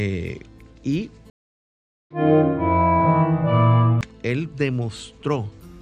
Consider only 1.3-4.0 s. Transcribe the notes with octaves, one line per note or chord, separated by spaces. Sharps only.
F#2 D#3 F4
F2 E4
D#3 E3
A#2 E4 D5